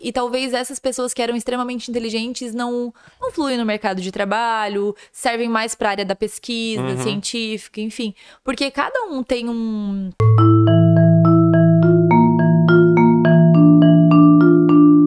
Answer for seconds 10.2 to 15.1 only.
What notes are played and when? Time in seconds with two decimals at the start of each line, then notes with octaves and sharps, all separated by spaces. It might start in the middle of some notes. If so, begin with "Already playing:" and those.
Already playing: A2
10.38 E4
10.67 E3
10.97 E3
11.25 E4
11.53 E3
11.83 F4
12.11 A#3
12.39 E3
12.68 F4
12.97 A#3
13.25 E3
13.55 D4
13.82 E3
14.11 D4
14.41 F4
14.69 D4